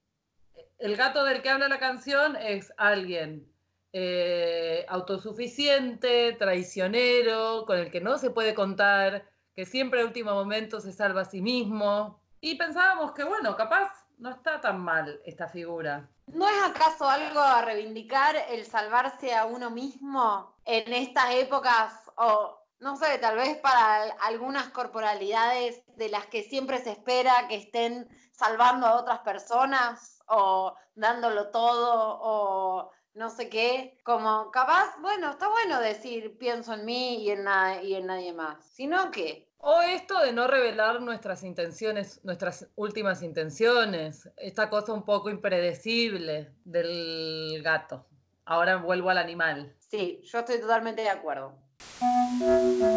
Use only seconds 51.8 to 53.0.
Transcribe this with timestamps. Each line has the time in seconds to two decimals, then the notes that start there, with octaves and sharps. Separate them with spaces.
52.01 B3 F#5
52.40 F#4 E5
52.80 A3 E5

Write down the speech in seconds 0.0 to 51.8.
Pero, el gato del que habla la canción es alguien eh, autosuficiente, traicionero, con el que no se puede contar, que siempre al último momento se salva a sí mismo. Y pensábamos que, bueno, capaz no está tan mal esta figura. ¿no es acaso algo a reivindicar el salvarse a uno mismo en estas épocas? O no sé, tal vez para al- algunas corporalidades de las que siempre se espera que estén salvando a otras personas o dándolo todo o no sé qué, como capaz, bueno, está bueno decir pienso en mí y en, y en nadie más, sino que O esto de no revelar nuestras intenciones, nuestras últimas intenciones, esta cosa un poco impredecible del gato. Ahora vuelvo al animal, sí, yo estoy totalmente de acuerdo.